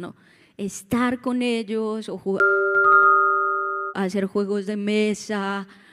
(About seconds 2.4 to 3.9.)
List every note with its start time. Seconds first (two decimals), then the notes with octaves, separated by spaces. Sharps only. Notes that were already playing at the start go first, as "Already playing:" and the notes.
Already playing: G4 D5 D#6 F6
2.75 F6
2.84 D#6
2.92 F6
3.03 D#6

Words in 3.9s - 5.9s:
hacer juegos de mesa,